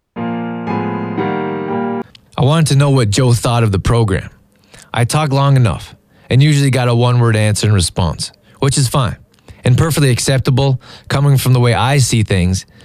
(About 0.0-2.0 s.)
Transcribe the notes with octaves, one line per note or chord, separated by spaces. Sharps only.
A#2 F3 A#3
A2 F3 G#3 B3 G#5
D#3 G3 A#3 F#5
A#2 G3 A#3 G5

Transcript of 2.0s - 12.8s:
I wanted to know what Joe thought of the program. I talked long enough and usually got a one word answer in response, which is fine and perfectly acceptable coming from the way I see things,